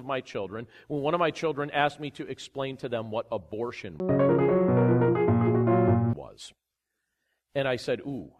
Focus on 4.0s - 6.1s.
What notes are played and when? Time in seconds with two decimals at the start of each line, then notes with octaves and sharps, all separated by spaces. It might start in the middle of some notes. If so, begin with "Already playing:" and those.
Already playing: F#3
4.09 C#3 D#5
4.19 C#5
4.29 F3 A#4
4.39 G#4
4.48 F#3 C#5
4.68 B2
4.77 A#4
4.88 F3 B4
5.01 A#4
5.08 F3
5.15 G#4
5.28 A#2
5.41 G#4
5.48 A#2
5.55 F#4
5.67 F#3 F4
5.88 A#2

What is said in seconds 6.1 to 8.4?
was. And I said, ooh.